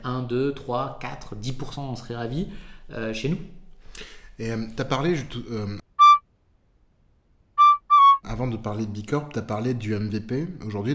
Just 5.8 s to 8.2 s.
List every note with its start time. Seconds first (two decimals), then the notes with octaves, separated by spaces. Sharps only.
5.99 D6
7.58 D6
7.90 D6
7.98 C#6